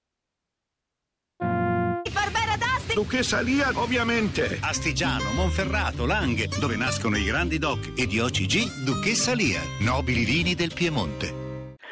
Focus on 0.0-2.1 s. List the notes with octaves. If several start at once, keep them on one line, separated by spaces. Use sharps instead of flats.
F#2 A#2 F3 F4